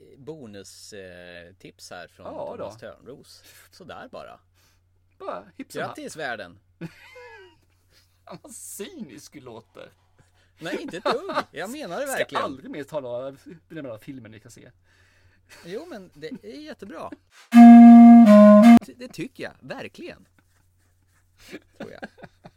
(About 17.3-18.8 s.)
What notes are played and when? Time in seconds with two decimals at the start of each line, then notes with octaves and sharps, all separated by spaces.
17.53 A#3
18.25 G#3
18.62 A#3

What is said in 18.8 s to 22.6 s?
Det tycker jag, verkligen. Tror jag.